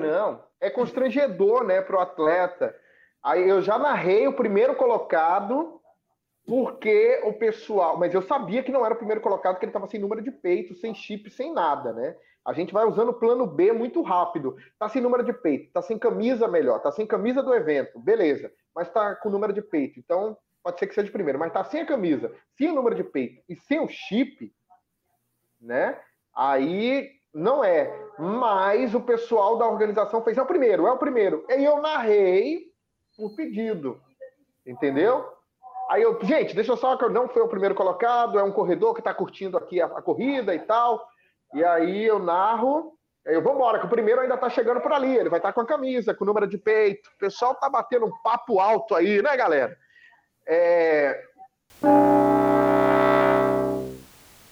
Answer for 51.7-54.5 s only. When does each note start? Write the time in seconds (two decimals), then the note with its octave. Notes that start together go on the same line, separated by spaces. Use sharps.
51.84 C2 D4 G#5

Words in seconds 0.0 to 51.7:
não. É constrangedor, né, pro atleta. Aí eu já narrei o primeiro colocado, porque o pessoal. Mas eu sabia que não era o primeiro colocado, que ele estava sem número de peito, sem chip, sem nada, né? A gente vai usando o plano B muito rápido. Tá sem número de peito, tá sem camisa melhor, tá sem camisa do evento, beleza mas está com o número de peito. Então, pode ser que seja de primeiro, mas está sem a camisa, sem o número de peito e sem o chip, né? Aí não é. Mas o pessoal da organização fez, é o primeiro, é o primeiro. E eu narrei por pedido, entendeu? Aí eu, gente, deixa eu só que eu não foi o primeiro colocado, é um corredor que está curtindo aqui a, a, corrida e tal. E aí eu narro eu vou embora, que o primeiro ainda tá chegando por ali, ele vai estar tá com a camisa, com o número de peito. O pessoal tá batendo um papo alto aí, né, galera? É,